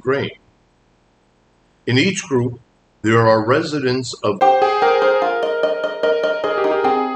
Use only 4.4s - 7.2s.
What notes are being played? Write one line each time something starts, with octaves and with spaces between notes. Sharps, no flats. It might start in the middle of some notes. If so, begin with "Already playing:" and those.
G4 C5
G4 G#4
G4 A#4
C5
F4
D#5
D#5
D#5
A#4 D#5
D#5
G#4 D#5
G4
D#4
G4
C4 G#4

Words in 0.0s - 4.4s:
grain. In each group, there are residents of